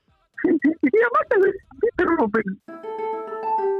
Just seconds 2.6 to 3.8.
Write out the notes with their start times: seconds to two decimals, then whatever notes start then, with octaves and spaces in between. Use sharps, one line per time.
2.68 E4
2.83 A4
2.98 A4
3.13 E4
3.27 A4
3.43 A5
3.58 G4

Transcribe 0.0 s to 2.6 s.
sí, sí, diría más tal vez. Sí, pero pues,